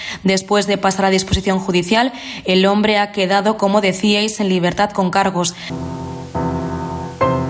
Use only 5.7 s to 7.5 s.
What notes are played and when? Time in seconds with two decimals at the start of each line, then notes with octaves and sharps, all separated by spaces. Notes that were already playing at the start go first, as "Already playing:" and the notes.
Already playing: F1 E2 C3
6.35 F1 E2 C3
7.21 F1 E2 C3 C5 C6